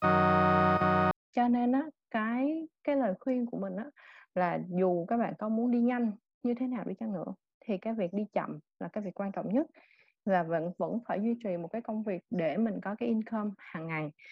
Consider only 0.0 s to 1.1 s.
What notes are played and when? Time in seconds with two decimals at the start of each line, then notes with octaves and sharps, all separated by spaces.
0.02 F#2 D#3 F#3 D#5
0.81 F#2 D#3 F#3